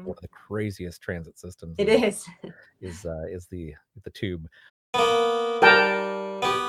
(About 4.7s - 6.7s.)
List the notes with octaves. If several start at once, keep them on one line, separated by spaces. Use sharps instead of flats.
A#3 B3
G3 A#4 G5 A5
B3 G4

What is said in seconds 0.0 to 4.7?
one of the craziest transit systems. It is. is. is uh, is the the tube.